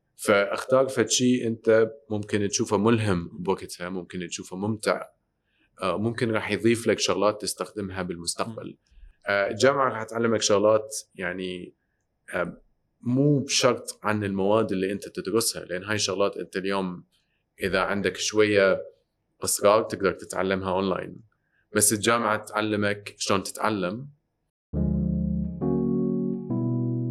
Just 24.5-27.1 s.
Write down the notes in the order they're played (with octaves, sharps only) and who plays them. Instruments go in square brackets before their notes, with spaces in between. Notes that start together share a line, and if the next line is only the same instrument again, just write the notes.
[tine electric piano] D2 D3 F3 G#3
D3 F#3 A#3 C#4 F#4
B2 G3 B3 E4